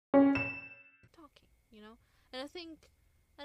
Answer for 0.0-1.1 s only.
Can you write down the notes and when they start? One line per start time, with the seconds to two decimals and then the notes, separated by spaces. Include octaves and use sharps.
0.14 C#4
0.35 E7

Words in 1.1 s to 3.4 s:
talking, you know. And I think I